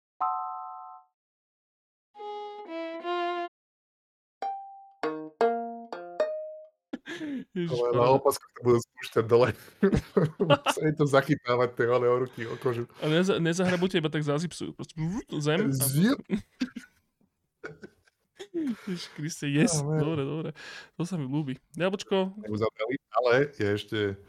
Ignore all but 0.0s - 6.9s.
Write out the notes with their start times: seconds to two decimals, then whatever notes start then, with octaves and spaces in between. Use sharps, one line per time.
0.21 F#5 A5 C6 D#6 E6
2.17 G#4
2.68 E4
3.03 F4
4.42 G5
5.03 D#3
5.41 A#3
5.93 F3
6.20 D#5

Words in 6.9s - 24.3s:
Ale na opasku to budú spúšťať dole. Sa to zachytávať tie ale o ruky, o kožu. Ale neza, nezahrabujte, iba tak zazipsujú. Proste zem. Zjem. Kriste, yes, oh, dobre, dobre. To sa mi ľúbi. Jabočko. ale je ešte...